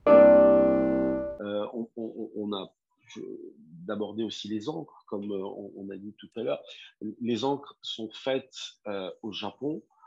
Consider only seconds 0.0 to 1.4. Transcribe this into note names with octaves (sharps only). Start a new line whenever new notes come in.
C2 A#3 D4 G4 A#4 D5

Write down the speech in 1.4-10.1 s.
Euh, on, on, on, a d'aborder aussi les encres, comme euh, on, a dit tout à l'heure. Les encres sont faites euh, au Japon.